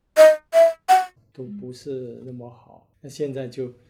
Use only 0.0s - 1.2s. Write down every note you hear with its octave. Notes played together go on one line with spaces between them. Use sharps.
D#5
E5
F#5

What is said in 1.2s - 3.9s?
都不是那么好。那现在就